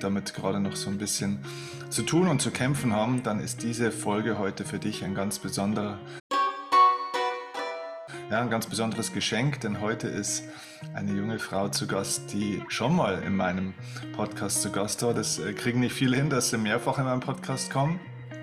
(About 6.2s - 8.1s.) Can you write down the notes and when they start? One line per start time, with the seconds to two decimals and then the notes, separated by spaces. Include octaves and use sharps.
6.31 G4 C#5
6.72 F#4 B4 D5 C#6
7.14 F#4 B4 D5
7.54 G4 B4 D5 E5